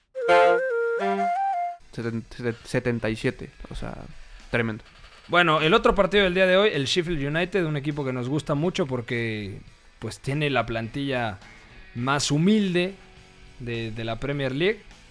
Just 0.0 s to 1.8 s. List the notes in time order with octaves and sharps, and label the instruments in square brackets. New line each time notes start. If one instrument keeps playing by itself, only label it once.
[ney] C5
A#4
[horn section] F3 [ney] A4
[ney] A#4
C5
A#4
[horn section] G3 [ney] F5
[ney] F5
G5
F5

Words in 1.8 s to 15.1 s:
Seten- set- 77. O sea, tremendo. Bueno, el otro partido del día de hoy, el Sheffield United, un equipo que nos gusta mucho porque pues tiene la plantilla más humilde de, de la Premier League.